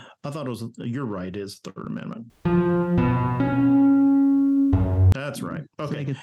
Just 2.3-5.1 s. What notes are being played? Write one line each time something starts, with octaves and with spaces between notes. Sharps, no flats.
F3
B2
C#4
F#2